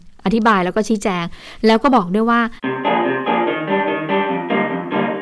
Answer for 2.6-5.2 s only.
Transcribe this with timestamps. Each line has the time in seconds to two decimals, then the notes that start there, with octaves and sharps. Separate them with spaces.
2.64 C3
2.85 F3 A#3 D4 G#4
3.05 C3
3.26 F3 A#3 D4 G#4
3.47 D#3
3.68 G3 D4
3.88 D#3
4.09 G3 D4
4.29 F2
4.50 D3 G3 A#3 D#4
4.71 F2
4.92 D3 G3 A#3 D#4